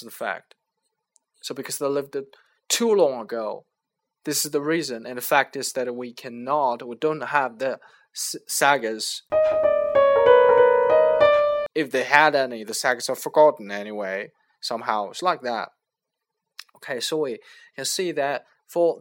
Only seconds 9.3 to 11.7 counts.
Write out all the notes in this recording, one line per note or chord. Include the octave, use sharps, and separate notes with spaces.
D#5
D#5
D5
C#5
A#4
B4
A#4
B4
D#5
D5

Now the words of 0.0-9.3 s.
the fact. So because they lived too long ago, this is the reason. And the fact is that we cannot, we don't have the sagas.